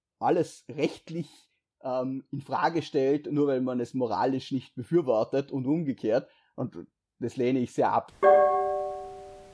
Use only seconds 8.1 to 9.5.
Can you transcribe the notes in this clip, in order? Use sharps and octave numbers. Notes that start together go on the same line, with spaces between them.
G4 D5 F#5